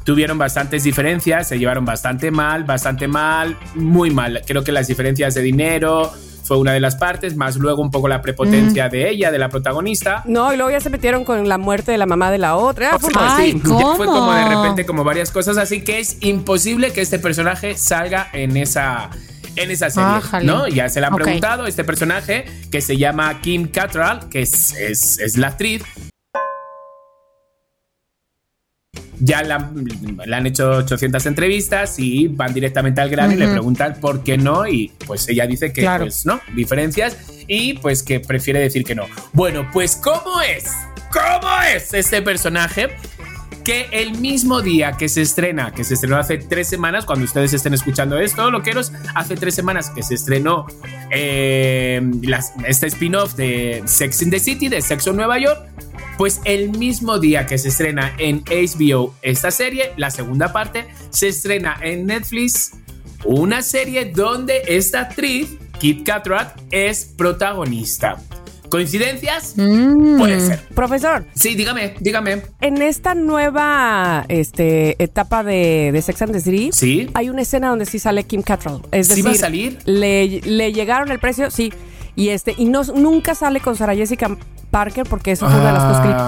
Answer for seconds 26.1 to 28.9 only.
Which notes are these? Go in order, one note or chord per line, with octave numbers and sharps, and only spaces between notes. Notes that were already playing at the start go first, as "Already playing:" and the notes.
C#5 D#5 A5 C6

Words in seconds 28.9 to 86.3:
Ya le han, le han hecho 800 entrevistas y van directamente al grano y le preguntan por qué no y pues ella dice que Claro. pues no, diferencias y pues que prefiere decir que no. Bueno, pues ¿cómo es? ¿Cómo es este personaje? que el mismo día que se estrena, que se estrenó hace tres semanas, cuando ustedes estén escuchando esto, loqueros, hace tres semanas que se estrenó eh, las- este spin-off de Sex in the City, de Sexo en Nueva York, pues el mismo día que se estrena en HBO esta serie, la segunda parte, se estrena en Netflix una serie donde esta actriz, Kit Catrat, es protagonista. ¿Coincidencias? Mm. Puede ser. Profesor, Sí, dígame, dígame. en esta nueva este, etapa de, de Sex and the City, Sí. hay una escena donde sí sale Kim Cattrall. Es ¿Sí decir, va a salir? Le, le llegaron el precio, sí. Y este, y no, nunca sale con Sarah Jessica Parker porque eso fue una de las cosas Ah.